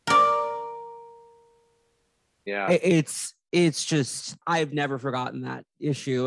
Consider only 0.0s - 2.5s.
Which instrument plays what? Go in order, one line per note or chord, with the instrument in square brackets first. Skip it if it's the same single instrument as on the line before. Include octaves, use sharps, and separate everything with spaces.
[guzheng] A#4 D5